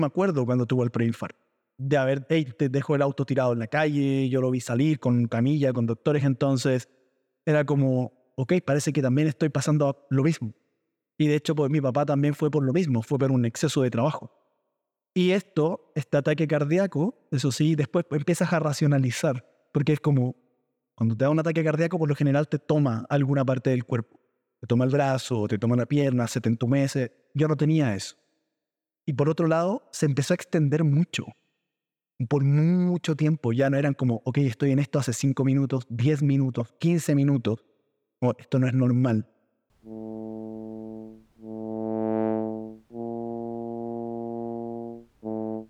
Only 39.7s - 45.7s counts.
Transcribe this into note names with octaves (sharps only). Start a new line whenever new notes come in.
A2
A2
A#2
A2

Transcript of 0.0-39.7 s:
me acuerdo cuando tuvo el preinfarto. De haber, hey, te dejo el auto tirado en la calle, yo lo vi salir con camilla, con doctores. Entonces, era como, ok, parece que también estoy pasando lo mismo. Y de hecho, pues mi papá también fue por lo mismo, fue por un exceso de trabajo. Y esto, este ataque cardíaco, eso sí, después empiezas a racionalizar, porque es como, cuando te da un ataque cardíaco, por lo general te toma alguna parte del cuerpo. Te toma el brazo, te toma la pierna, se te entumece. Yo no tenía eso. Y por otro lado, se empezó a extender mucho. Por mucho tiempo ya no eran como, ok, estoy en esto hace 5 minutos, 10 minutos, 15 minutos. esto no es normal.